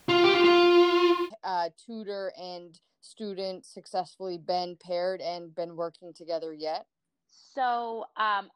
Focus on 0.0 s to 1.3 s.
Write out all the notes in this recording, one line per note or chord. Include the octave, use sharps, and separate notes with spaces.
F4
G4
F4
F4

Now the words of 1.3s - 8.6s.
uh, tutor and student successfully been paired and been working together yet? So um